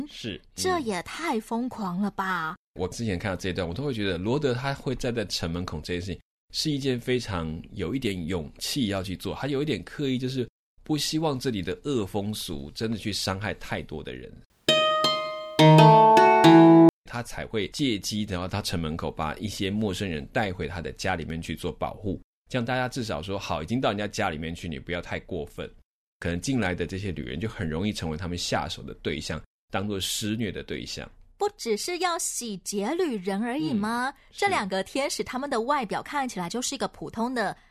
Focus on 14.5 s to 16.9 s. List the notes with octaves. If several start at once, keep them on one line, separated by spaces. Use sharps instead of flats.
D#5
C6
D#3
A3
F#4
E3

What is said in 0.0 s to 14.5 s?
嗯、是，这也太疯狂了吧！我之前看到这一段，我都会觉得罗德他会站在城门口这件事情，是一件非常有一点勇气要去做，他有一点刻意，就是不希望这里的恶风俗真的去伤害太多的人，